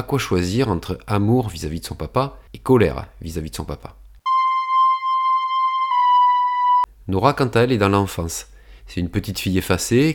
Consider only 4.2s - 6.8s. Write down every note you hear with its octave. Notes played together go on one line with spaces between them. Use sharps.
C6
B5